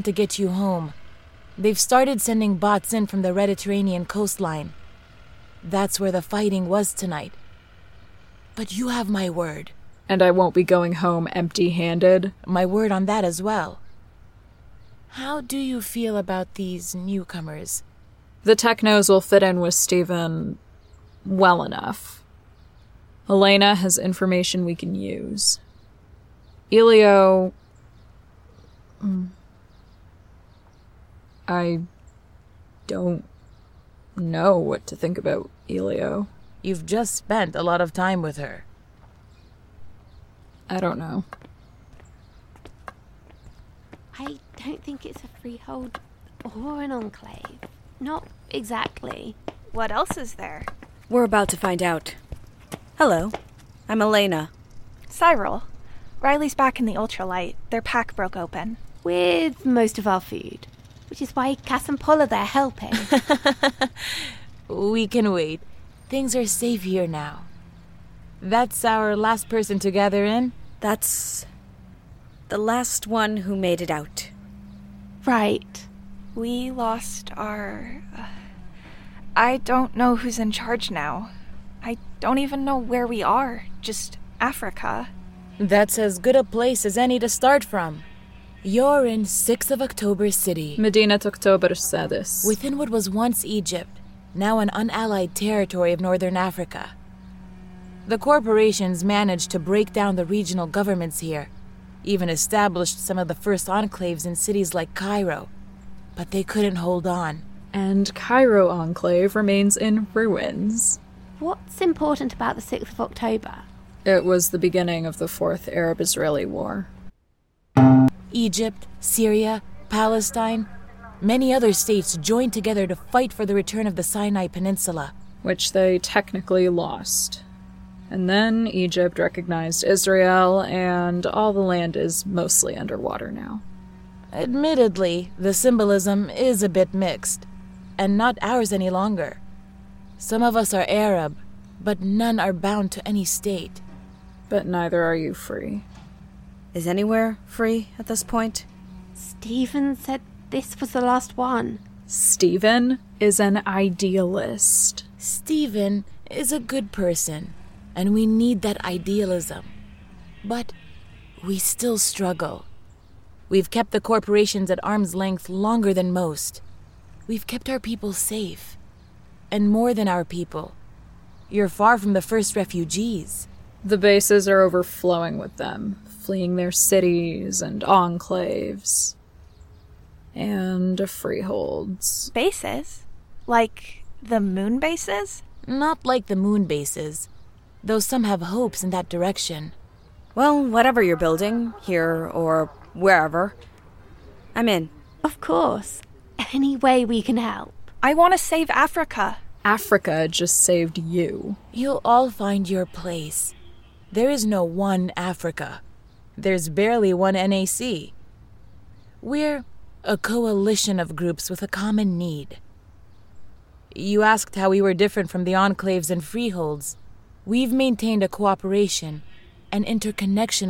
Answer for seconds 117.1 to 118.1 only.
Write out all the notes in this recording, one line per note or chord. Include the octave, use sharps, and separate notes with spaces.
C3